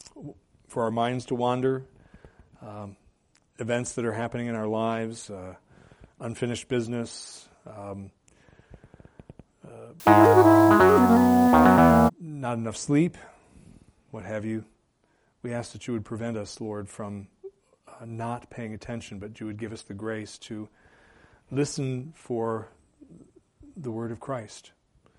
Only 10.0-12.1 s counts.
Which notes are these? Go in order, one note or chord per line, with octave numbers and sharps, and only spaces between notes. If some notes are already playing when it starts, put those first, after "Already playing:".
G#2 G#3 E4
E4
A#4
F#4
E4
G#3
F#2 F#3 F#4
G#4
B3
A#3
B3
D#2 D#3
F#2 F#3
E2 E3
A#3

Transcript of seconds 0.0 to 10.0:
for our minds to wander. Um, events that are happening in our lives, uh, unfinished business, um, uh,